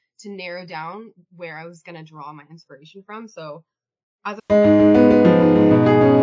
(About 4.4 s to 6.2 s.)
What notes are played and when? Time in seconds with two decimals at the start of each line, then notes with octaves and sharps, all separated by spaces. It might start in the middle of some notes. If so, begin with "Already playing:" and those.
4.50 G#3
4.64 G#2
4.79 G#2
4.95 B3
5.10 B3
5.25 F3
5.41 G#2
5.55 G#2
5.71 B2
5.86 G#4
6.01 C#4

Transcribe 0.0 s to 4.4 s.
to narrow down where I was going to draw my inspiration from. So as